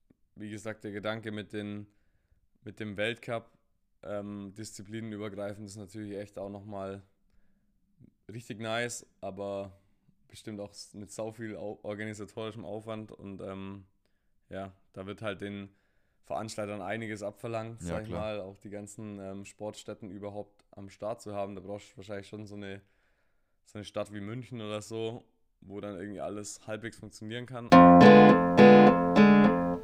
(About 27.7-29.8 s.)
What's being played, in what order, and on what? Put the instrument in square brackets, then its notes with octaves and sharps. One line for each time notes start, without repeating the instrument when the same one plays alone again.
[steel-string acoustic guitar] F2
D3 G#3 B3 F4
F2
D3 G#3 B3 F4
F2
D3 G#3
F2